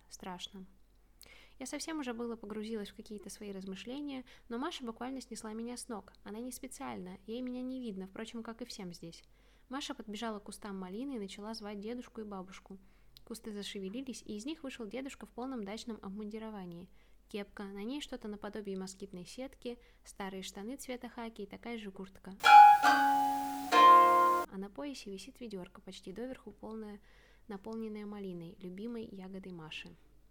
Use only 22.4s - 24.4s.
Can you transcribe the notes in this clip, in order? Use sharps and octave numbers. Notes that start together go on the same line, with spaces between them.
G5 G#5 F6 F#6
C#4 F#5 D6 G6
A#3 D#4 F4 C5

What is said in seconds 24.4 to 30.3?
а на поясе висит ведерко, почти доверху полное, наполненное малиной, любимой ягодой Маши.